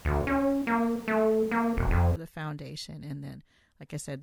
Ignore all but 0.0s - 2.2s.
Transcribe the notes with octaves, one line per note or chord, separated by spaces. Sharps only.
D2
C#4
A#3
A3
A#3
E1
F2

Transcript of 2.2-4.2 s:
the foundation. And then, like I said,